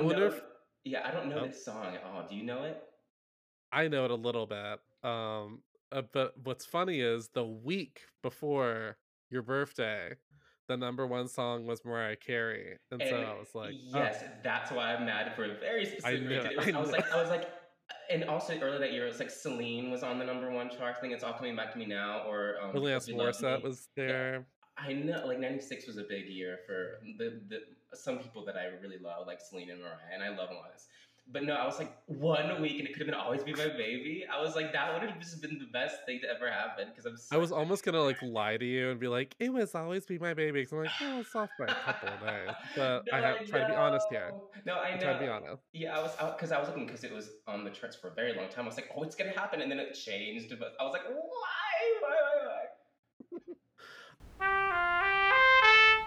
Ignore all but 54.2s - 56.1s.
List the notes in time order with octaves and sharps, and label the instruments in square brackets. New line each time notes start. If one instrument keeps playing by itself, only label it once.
[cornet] G4
F4
G4
C5
A4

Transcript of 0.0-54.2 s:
know. if- yeah, I don't know Oh. this song at all. Do you know it? I know it a little bit. Um, uh, but what's funny is the week before your birthday, the number one song was Mariah Carey, and, so I was like, oh, yes, that's why I'm mad for a very specific reason. it, It was- I I was like, I was like, and also earlier that year, it was like Celine was on the number one chart. I think it's all coming back to me now. Or um, You Morissette was there. I know, like '96 was a big year for the, the some people that I really love, like Celine and Mariah, and I love Alanis. But no, I was like one week, and it could have been always be my baby. I was like, that would have just been the best thing to ever happen because I'm. So I was almost gonna like lie to you and be like, "It was always be my baby." Because I'm like, "Oh, it's off by a couple of days," but No, I have try to be honest here. No, I I know. try to be honest. Yeah, I was because I, was looking because it was on the charts for a very long time. I was like, oh, it's gonna happen, and then it changed. But I was like, why, why?